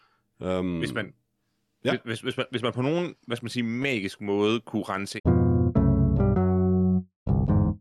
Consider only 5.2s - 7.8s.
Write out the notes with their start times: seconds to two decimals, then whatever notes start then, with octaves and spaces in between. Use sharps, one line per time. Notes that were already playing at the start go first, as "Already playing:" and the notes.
5.25 F2 G#2 B2 F3
5.75 C2 F#2 C#3 A3
6.16 B1 G2 G3
6.36 F#2 F#3
7.27 G1 C2
7.48 G1 E2 G#2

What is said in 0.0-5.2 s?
Um, hvis, man, ja. hvis, hvis, man, hvis man på nogen hvad skal man sige, magisk måde kunne rense